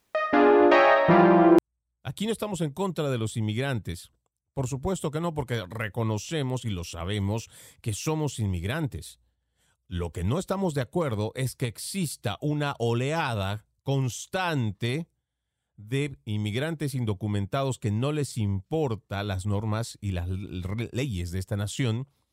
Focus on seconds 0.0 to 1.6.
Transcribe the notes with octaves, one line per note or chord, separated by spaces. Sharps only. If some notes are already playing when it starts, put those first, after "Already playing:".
D#5
B3 D4 F4 G#4
C#5 D#5 E5 G5 G#5 A#5
E3 F3 G3 E4 F4 G4